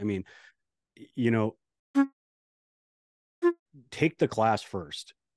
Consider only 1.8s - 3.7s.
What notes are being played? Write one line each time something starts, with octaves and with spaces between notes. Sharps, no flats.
C#4
F4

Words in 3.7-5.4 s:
take the class first.